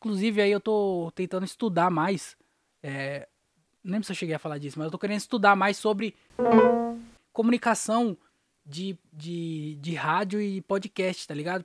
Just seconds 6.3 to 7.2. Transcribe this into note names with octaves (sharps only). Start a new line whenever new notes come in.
B3
A#3
A3
B4
A#3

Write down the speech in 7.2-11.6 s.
comunicação de, de, de rádio e podcast, tá ligado?